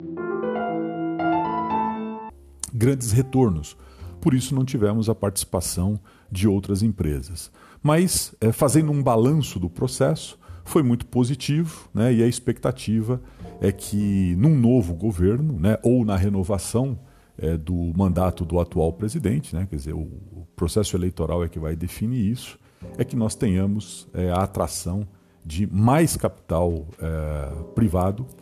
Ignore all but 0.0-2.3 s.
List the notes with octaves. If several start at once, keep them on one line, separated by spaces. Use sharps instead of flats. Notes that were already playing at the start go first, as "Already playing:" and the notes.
Already playing: F2 E3
A3 F4
G4
A3 B4
F5
E3
E3
E3 F5
A5
A3 B5
B5
A3 A5
A3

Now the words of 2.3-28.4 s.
grandes retornos. Por isso, não tivemos a participação de outras empresas. Mas, é, fazendo um balanço do processo, foi muito positivo né, e a expectativa é que num novo governo, né, ou na renovação é, do mandato do atual presidente, né, quer dizer, o, processo eleitoral é que vai definir isso, é que nós tenhamos é, a atração de mais capital é, privado,